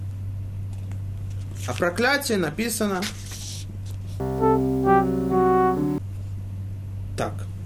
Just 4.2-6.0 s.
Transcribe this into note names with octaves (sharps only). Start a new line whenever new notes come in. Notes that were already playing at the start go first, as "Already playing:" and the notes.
Already playing: C2
C3 A4
F#3 G4
F#3 F#4
D3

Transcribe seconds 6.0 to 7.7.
так.